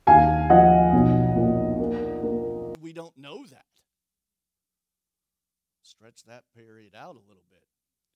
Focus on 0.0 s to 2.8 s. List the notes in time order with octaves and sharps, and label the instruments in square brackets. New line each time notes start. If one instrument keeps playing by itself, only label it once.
[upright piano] D#2 F5 G#5
F3 D#5 F#5
B1
A#2
A#3
A#3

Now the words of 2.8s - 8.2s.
we don't know that. Stretch that period out a little bit.